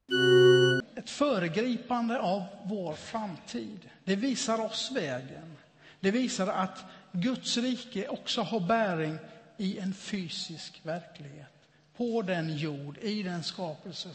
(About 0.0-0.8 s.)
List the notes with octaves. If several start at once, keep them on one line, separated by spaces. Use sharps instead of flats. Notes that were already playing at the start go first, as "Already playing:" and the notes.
C3 F#4 F#6